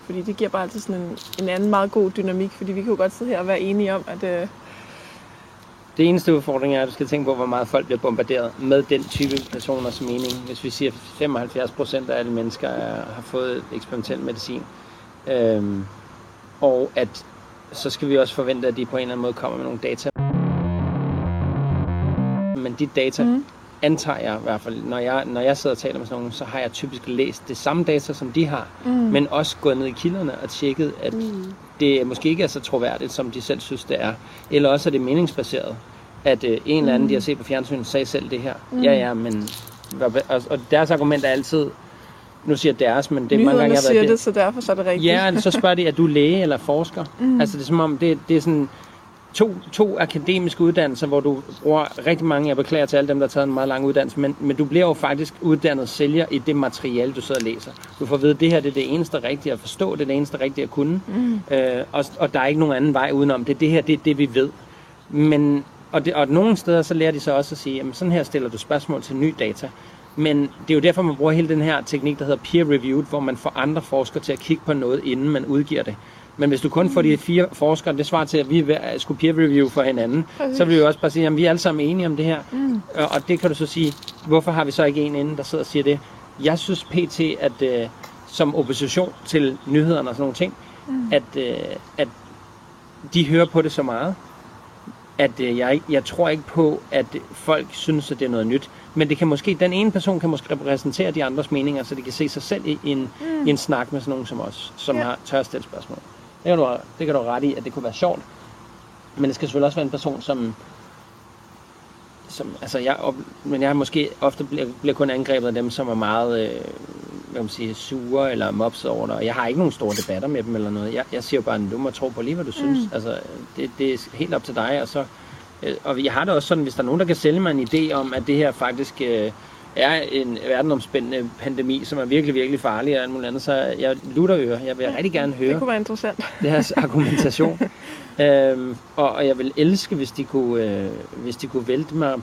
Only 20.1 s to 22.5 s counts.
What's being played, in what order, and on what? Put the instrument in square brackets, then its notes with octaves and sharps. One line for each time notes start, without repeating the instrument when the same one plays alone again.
[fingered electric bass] C#3
C#3 F3
F2
F2
C#3
C#3
F2
F2
C#3
C#3
F2
F2
C#3
C3 G3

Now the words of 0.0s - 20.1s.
Fordi det giver bare altid sådan en, en anden meget god dynamik. Fordi vi kan jo godt sidde her og være enige om, at uh, Det eneste udfordring er, at du skal tænke på, hvor meget folk bliver bombarderet med den type personers mening. Hvis vi siger, at 75 procent af alle mennesker er, har fået eksperimentel medicin, øhm, og at så skal vi også forvente, at de på en eller anden måde kommer med nogle data.